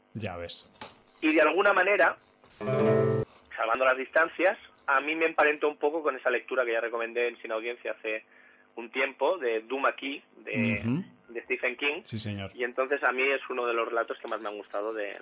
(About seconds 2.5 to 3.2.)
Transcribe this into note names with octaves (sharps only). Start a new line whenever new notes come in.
G#2
C3
D3
A2
C3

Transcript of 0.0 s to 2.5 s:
Ya ves. Y de alguna manera,